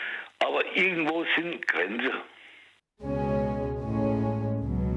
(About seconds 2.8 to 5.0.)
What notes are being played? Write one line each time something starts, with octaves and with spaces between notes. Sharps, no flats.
C#2 B2 G#3 C#4
A1 A2 G#3 C#4
C#2 B2 F#3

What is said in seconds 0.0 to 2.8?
Aber irgendwo sind Grenzen.